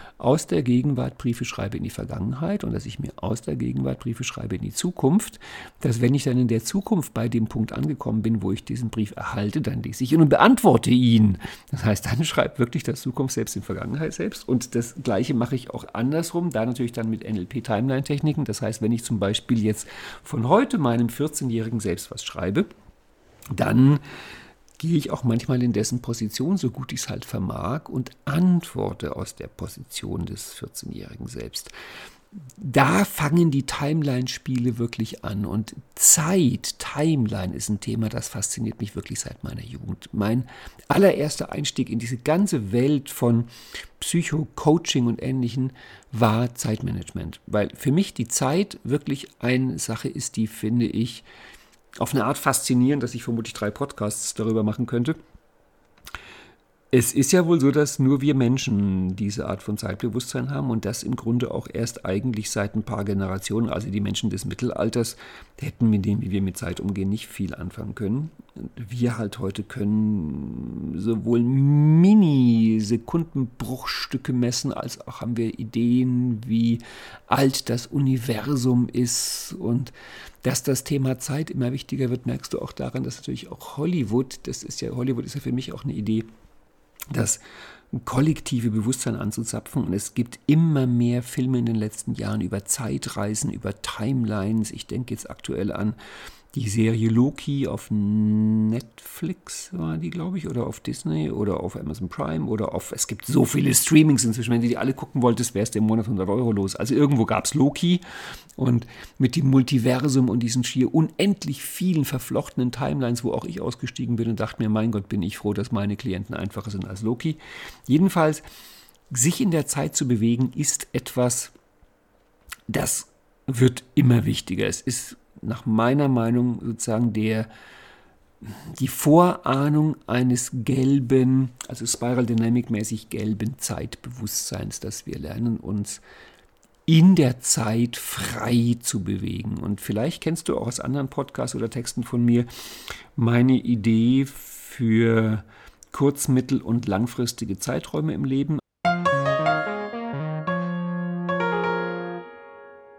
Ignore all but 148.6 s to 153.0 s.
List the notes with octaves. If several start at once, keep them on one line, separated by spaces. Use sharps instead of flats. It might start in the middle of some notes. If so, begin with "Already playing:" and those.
F3 F5
C#5
C#3
D#5
D#3
F5
G#3
A#3
C#3
D#3
F3 C#5
C#5
A#4
G#4
A#4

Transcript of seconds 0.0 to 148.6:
aus der Gegenwart Briefe schreibe in die Vergangenheit und dass ich mir aus der Gegenwart Briefe schreibe in die Zukunft, dass wenn ich dann in der Zukunft bei dem Punkt angekommen bin, wo ich diesen Brief erhalte, dann lese ich ihn und beantworte ihn. Das heißt, dann schreibt wirklich das Zukunft selbst in Vergangenheit selbst und das gleiche mache ich auch andersrum, da natürlich dann mit NLP-Timeline-Techniken. Das heißt, wenn ich zum Beispiel jetzt von heute meinem 14-jährigen selbst was schreibe, dann gehe ich auch manchmal in dessen Position, so gut ich es halt vermag, und antworte aus der Position des 14-Jährigen selbst. Da fangen die Timeline-Spiele wirklich an. Und Zeit, Timeline ist ein Thema, das fasziniert mich wirklich seit meiner Jugend. Mein allererster Einstieg in diese ganze Welt von Psycho-Coaching und Ähnlichem war Zeitmanagement. Weil für mich die Zeit wirklich eine Sache ist, die finde ich auf eine Art faszinierend, dass ich vermutlich drei Podcasts darüber machen könnte. Es ist ja wohl so, dass nur wir Menschen diese Art von Zeitbewusstsein haben und das im Grunde auch erst eigentlich seit ein paar Generationen, also die Menschen des Mittelalters, hätten mit dem, wie wir mit Zeit umgehen, nicht viel anfangen können. Wir halt heute können sowohl Mini-Sekundenbruchstücke messen, als auch haben wir Ideen, wie alt das Universum ist und dass das Thema Zeit immer wichtiger wird, merkst du auch daran, dass natürlich auch Hollywood, das ist ja, Hollywood ist ja für mich auch eine Idee, das kollektive Bewusstsein anzuzapfen. Und es gibt immer mehr Filme in den letzten Jahren über Zeitreisen, über Timelines. Ich denke jetzt aktuell an die Serie Loki auf Netflix war die, glaube ich, oder auf Disney oder auf Amazon Prime oder auf, es gibt so viele Streamings inzwischen, wenn du die alle gucken wolltest, wäre es im Monat 100 Euro los. Also irgendwo gab es Loki und mit dem Multiversum und diesen schier unendlich vielen verflochtenen Timelines, wo auch ich ausgestiegen bin und dachte mir, mein Gott, bin ich froh, dass meine Klienten einfacher sind als Loki. Jedenfalls, sich in der Zeit zu bewegen, ist etwas, das wird immer wichtiger. Es ist nach meiner Meinung sozusagen der die Vorahnung eines gelben, also Spiral Dynamic mäßig gelben Zeitbewusstseins, dass wir lernen uns in der Zeit frei zu bewegen. Und vielleicht kennst du auch aus anderen Podcasts oder Texten von mir meine Idee für kurz-, mittel- und langfristige Zeiträume im Leben.